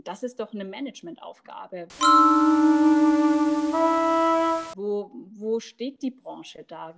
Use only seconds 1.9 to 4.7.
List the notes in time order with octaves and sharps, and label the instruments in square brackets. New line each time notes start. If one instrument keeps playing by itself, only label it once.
[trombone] D4 [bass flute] D#4 [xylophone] C6 E6 F6
[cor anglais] E4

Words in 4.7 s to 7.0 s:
Wo, wo steht die Branche da?